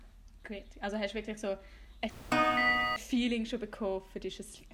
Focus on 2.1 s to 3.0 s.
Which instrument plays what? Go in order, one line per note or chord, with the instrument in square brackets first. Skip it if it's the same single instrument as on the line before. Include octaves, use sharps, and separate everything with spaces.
[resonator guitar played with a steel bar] B3 D#4 [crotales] D#6
[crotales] B6